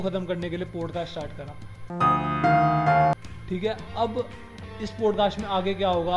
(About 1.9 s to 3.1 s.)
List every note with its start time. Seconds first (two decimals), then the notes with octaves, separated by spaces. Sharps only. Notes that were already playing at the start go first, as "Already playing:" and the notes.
Already playing: F3
2.00 D2 D#6
2.44 D#3 F5
2.86 D#2 F5